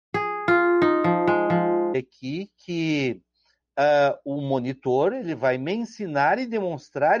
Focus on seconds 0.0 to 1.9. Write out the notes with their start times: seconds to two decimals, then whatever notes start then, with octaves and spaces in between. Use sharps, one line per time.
0.14 G#4
0.48 F4
0.82 D#4
1.04 F3
1.28 G#3
1.50 F3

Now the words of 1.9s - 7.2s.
aqui que uh, o monitor ele vai me ensinar e demonstrar